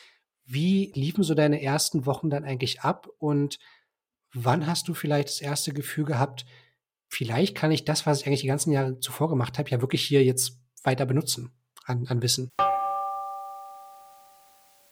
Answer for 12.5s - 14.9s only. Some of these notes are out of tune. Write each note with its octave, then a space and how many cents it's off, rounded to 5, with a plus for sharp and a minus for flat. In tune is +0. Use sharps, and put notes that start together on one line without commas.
D5 -45 G5 +0 D6 +15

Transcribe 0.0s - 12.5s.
Wie liefen so deine ersten Wochen dann eigentlich ab und wann hast du vielleicht das erste Gefühl gehabt, vielleicht kann ich das, was ich eigentlich die ganzen Jahre zuvor gemacht habe, ja wirklich hier jetzt weiter benutzen an, an Wissen?